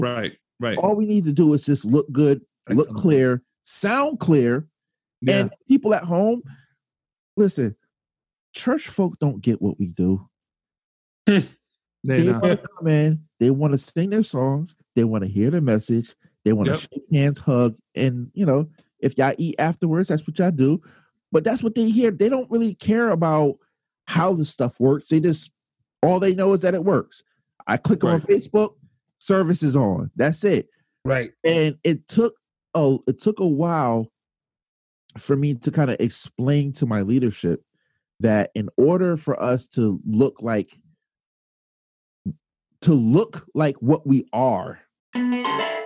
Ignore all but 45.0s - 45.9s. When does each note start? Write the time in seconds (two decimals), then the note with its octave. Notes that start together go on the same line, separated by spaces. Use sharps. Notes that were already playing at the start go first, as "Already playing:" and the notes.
45.15 B3
45.32 B3
45.45 D2 C#3 G3 A4 C6
45.58 A4 D5 E5 F5 B5